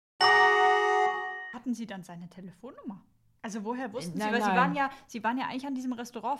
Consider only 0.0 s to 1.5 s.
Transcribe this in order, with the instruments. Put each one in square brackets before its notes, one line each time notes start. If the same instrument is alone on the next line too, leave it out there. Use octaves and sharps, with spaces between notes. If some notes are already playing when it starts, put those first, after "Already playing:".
[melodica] F#4 G#4 [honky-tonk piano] F#5 A#5 D6 [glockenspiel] A#6 F#7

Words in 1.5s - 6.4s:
hatten Sie dann seine Telefonnummer? Also woher wussten nein, Sie? Weil nein. Sie waren, ja, Sie waren ja eigentlich an diesem Restaurant